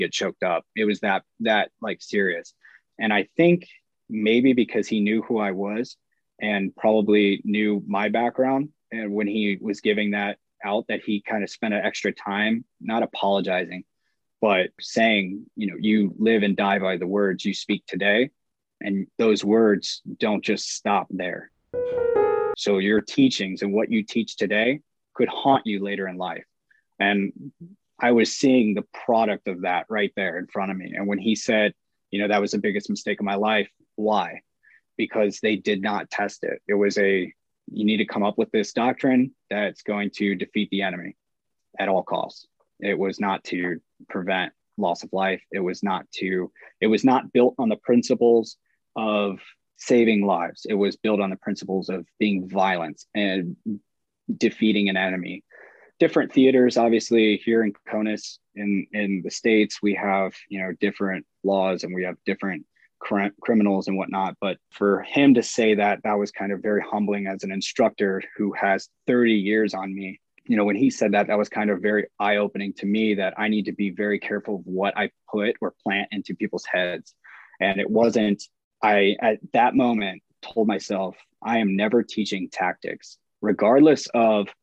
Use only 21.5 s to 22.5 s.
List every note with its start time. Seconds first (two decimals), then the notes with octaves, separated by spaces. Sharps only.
21.74 B4
21.92 B4
21.97 A#4
22.16 G#4
22.21 A4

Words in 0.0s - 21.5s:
get choked up. It was that that like serious. And I think maybe because he knew who I was and probably knew my background, and when he was giving that out that he kind of spent an extra time not apologizing but saying you know you live and die by the words you speak today and those words don't just stop there.